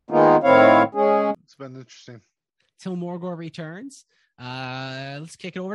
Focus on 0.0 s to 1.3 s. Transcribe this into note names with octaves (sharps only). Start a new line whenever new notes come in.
D#3 G#3 A#3 B3 D#4 F4
A2 D#3 C4 E4 C#5 F5
G#3 C#4 G#4